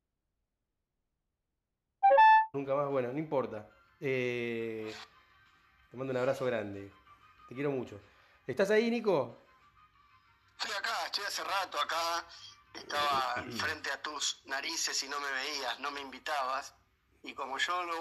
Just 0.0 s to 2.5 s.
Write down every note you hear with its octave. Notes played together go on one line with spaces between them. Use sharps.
G5
C#5
A5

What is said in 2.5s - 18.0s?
nunca más. Bueno, no importa. Eh, te mando un abrazo grande. Te quiero mucho. ¿Estás ahí, Nico? Estoy acá, estoy hace rato acá. Estaba frente a tus narices y no me veías, no me invitabas. Y como yo no